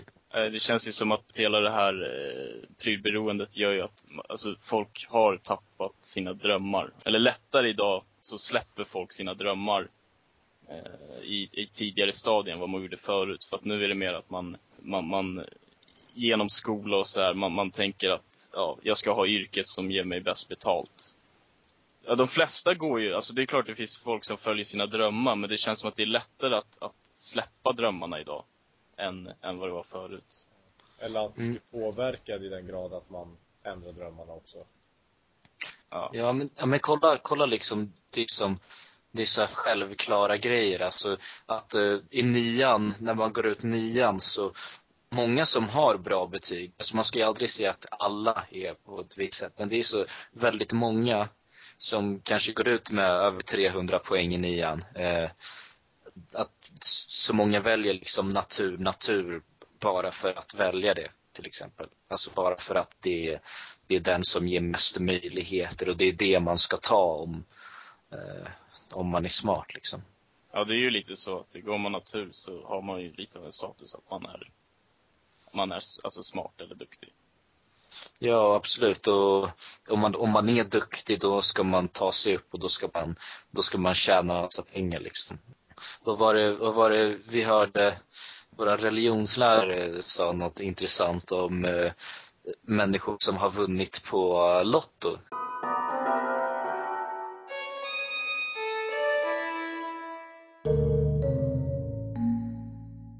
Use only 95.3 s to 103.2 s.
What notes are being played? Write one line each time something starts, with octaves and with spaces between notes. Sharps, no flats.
B4 D#6
B3 D5 A#5 D#6
C4 D4 B4
G4 A#4 B4 E5
F#5 G5
F#4 F#5 G5 A5
C#5
D#6
A4
D5
E4
D#1 D2 A4 A#4 D#5
E1 C3 C#5
A1
A#3